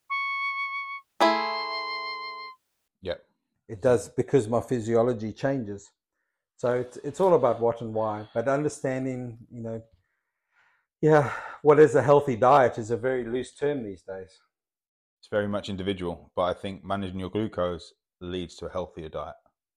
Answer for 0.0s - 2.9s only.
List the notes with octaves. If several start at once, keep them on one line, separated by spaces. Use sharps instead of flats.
C#6
A3 E4 G#4 C6